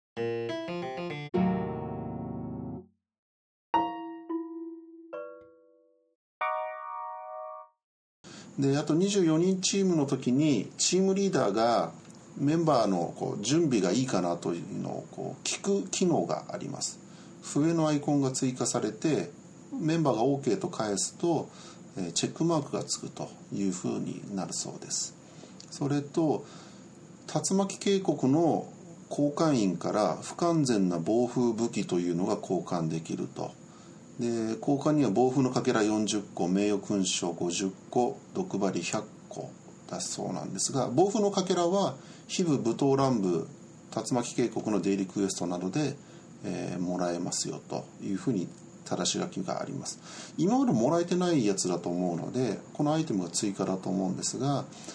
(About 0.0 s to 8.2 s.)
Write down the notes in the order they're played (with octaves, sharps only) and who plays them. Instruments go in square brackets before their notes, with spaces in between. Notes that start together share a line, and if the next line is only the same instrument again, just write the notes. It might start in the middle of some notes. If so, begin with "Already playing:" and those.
[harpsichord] A#2
E4
F3
C3
F3
D3
[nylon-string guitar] D#2 A2 C3 F#3 A#3 F#4
[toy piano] E4 F5 C#6 [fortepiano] A#5
[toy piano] E4 F4
B4 D5 C#6
[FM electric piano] D#5 F#5 A#5 C#6 D6